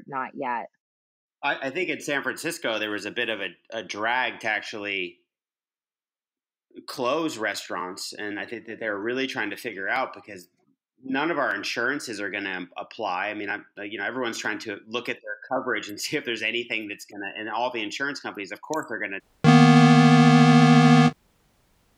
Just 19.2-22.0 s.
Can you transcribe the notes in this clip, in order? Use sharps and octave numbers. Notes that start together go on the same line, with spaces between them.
D#3 A#3 B3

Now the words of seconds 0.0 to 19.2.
not yet? I, I think in San Francisco, there was a bit of a, a drag to actually close restaurants. And I think that they're really trying to figure out because none of our insurances are going to apply. I mean, I'm, you know, everyone's trying to look at their coverage and see if there's anything that's going to, and all the insurance companies, of course, are going to